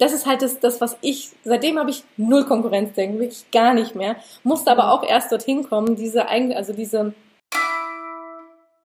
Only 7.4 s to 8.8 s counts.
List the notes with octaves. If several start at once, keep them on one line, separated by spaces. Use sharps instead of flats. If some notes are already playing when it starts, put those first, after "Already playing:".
E4 D6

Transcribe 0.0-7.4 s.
Das ist halt das, das, was ich, seitdem habe ich null Konkurrenzdenken, wirklich gar nicht mehr. Musste aber auch erst dorthin kommen, diese, also diese